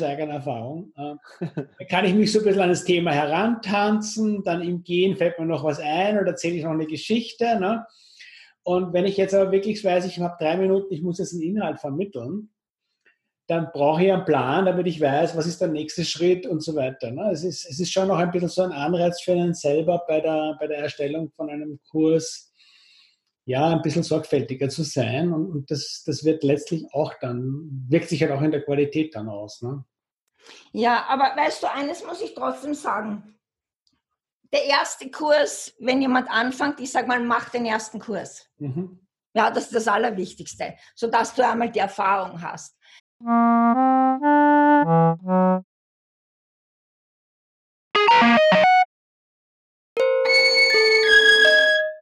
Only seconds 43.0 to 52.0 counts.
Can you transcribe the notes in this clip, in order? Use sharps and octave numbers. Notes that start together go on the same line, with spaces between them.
A#3
C4
D4
E3
F#3
G#4
B4 A#5
A#3
D#5
F#3 D#5
F#5
A#4 C5
C#7
A4 A6
G#6
D#5